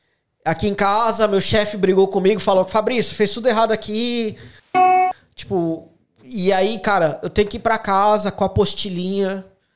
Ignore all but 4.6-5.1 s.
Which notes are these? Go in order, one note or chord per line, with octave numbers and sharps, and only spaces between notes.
F#4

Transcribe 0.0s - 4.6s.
Aqui em casa, meu chefe brigou comigo, falou: Fabrício, fez tudo errado aqui.